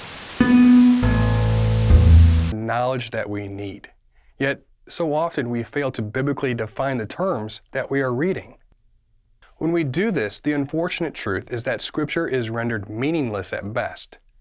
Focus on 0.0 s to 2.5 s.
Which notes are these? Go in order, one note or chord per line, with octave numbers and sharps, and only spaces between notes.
B3
A1
E2